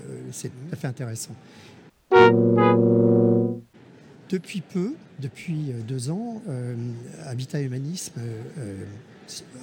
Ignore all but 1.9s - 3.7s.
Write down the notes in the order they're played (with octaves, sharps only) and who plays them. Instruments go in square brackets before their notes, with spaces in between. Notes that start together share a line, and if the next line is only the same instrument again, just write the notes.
[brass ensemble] A#2 F#3 B3 F#4 A#4
G#4 B4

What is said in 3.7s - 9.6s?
Depuis peu, depuis deux ans, Habitat Humanisme